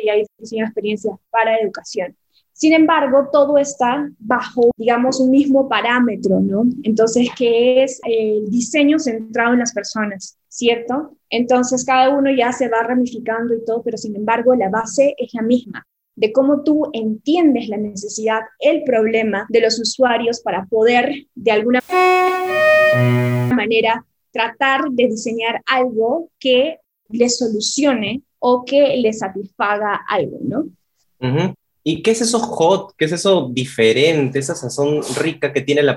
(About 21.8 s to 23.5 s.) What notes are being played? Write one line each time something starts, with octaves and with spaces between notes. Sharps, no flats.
F#4
D#5
B2